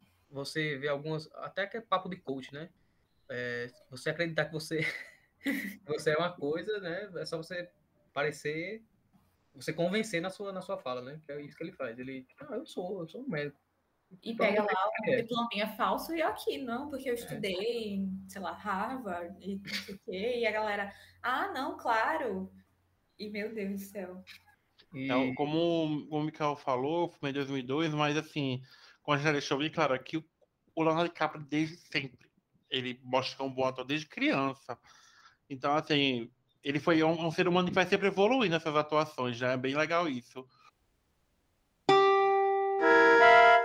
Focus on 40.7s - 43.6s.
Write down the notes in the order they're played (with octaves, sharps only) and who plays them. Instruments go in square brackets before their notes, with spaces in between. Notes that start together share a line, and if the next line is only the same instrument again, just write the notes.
[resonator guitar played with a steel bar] G4
[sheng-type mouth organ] E4 [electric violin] A#4 G#6
[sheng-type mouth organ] E5 F5 B5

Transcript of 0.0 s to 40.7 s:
você vê algumas, até que é papo de coach, né? É, você acreditar que você, você é uma coisa, né? É só você parecer, você convencer na sua, na sua fala, né? Que é isso que ele faz. Ele, ah, eu sou, eu sou um médico. E pega lá o É. diplominha falso e eu aqui, não, porque eu estudei, em, sei lá, Harvard e não sei o quê. E a galera, ah, não, claro. E meu Deus do céu. E, É, como o Mikael falou, é de 2002, mas assim, como a gente já deixou bem claro aqui, o- o Leonardo DiCaprio desde sempre, ele mostra que é um bom ator desde criança. Então, assim, ele foi um, um ser humano que vai sempre evoluir nessas atuações, já é bem legal isso.